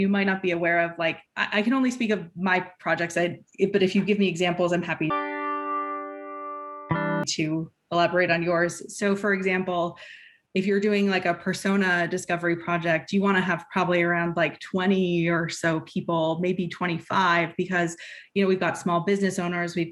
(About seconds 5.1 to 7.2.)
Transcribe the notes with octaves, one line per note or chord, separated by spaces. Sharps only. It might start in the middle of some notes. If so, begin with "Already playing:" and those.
Already playing: D4 G4 D5
E3 G3 D4